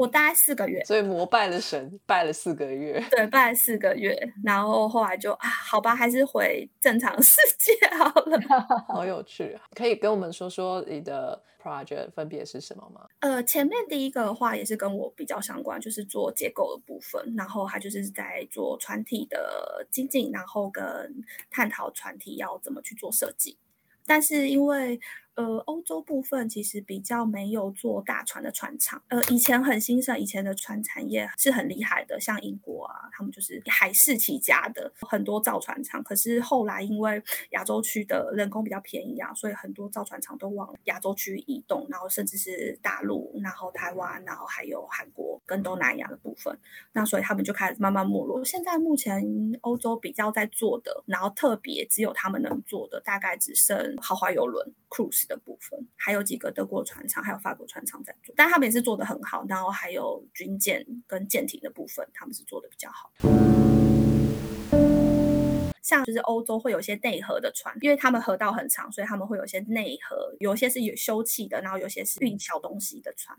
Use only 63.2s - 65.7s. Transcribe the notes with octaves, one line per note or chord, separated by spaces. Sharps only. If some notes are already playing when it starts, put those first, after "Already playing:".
C#2 A2 D3
F1 D4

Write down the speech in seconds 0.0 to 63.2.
我待四个月，所以膜拜了神，拜了四个月。对，拜了四个月，然后后来就啊，好吧，还是回正常世界好了。好有趣，可以跟我们说说你的 project 分别是什么吗？呃，前面第一个的话也是跟我比较相关，就是做结构的部分，然后他就是在做船体的精进，然后跟探讨船体要怎么去做设计，但是因为。呃，欧洲部分其实比较没有做大船的船厂。呃，以前很兴盛，以前的船产业是很厉害的，像英国啊，他们就是海事起家的，很多造船厂。可是后来因为亚洲区的人工比较便宜啊，所以很多造船厂都往亚洲区移动，然后甚至是大陆，然后台湾，然后还有韩国跟东南亚的部分。那所以他们就开始慢慢没落。现在目前欧洲比较在做的，然后特别只有他们能做的，大概只剩豪华游轮。Cruise 的部分，还有几个德国船厂，还有法国船厂在做，但他们也是做的很好。然后还有军舰跟舰艇的部分，他们是做的比较好。